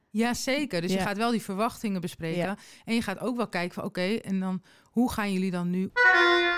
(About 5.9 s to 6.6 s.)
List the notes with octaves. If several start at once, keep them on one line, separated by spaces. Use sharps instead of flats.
B4
F#4
F4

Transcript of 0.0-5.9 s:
Ja, zeker. Dus je gaat wel die verwachtingen bespreken. Ja. En je gaat ook wel kijken van oké, en dan hoe gaan jullie dan nu